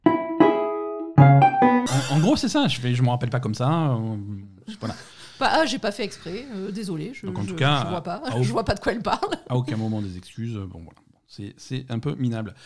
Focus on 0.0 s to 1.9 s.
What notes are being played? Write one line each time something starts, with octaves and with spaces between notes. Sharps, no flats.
E4
E4 G#4 E5
C#3 C#4 F5
G5
B3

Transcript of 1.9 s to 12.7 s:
En, gros, c'est ça. Je fais, je me rappelle pas comme ça. euh, je- voilà. Bah, ah, j'ai pas fait exprès, euh, désolé, je, Donc, en je- tout cas, je vois pas, je vois pas de quoi elle parle. À aucun moment des excuses. Bon, voilà. C'est c'est un peu minable.